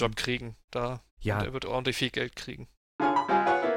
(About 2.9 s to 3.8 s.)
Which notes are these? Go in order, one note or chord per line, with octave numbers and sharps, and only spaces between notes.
D3 F4 G#4 C#5 F6
B5
G3 G#3 C4 F4 G4 G#4
F4 G#4 B4 C#5 F#5
A#3 B3 E4